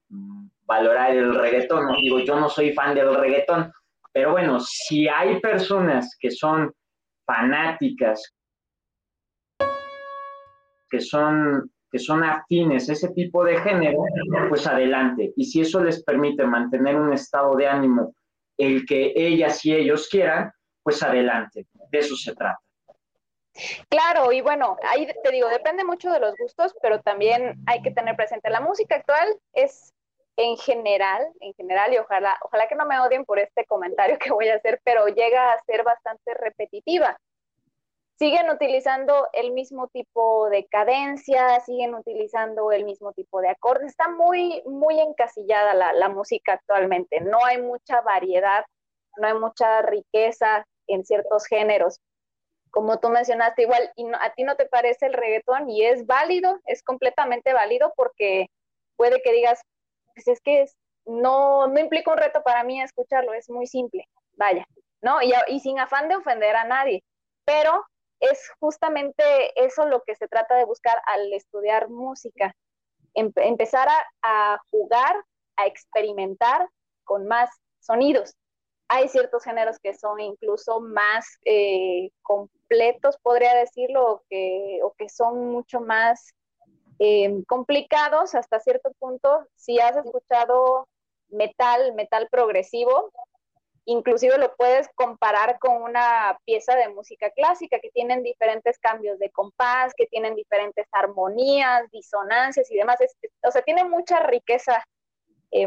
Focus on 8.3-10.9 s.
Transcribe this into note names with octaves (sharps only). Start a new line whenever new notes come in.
C#5